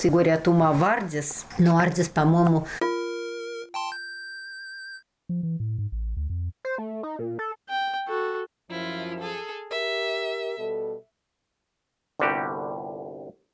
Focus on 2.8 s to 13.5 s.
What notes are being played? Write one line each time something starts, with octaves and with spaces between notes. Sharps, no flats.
F4 A#4
G5 A5 C6
G6
F3
E3
A2
G#2
A1
D2
F2
C5
A3
D#4
A#2
A4
G5
F#4 A4
F#2 F3 E4 F4
G#4 A4
G4 A#4 E5
B2 G3 A4
G1 C2 D3 G3 F#4 G4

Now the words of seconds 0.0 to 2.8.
«Горе от ума» в Ардис, но Ардис, по-моему,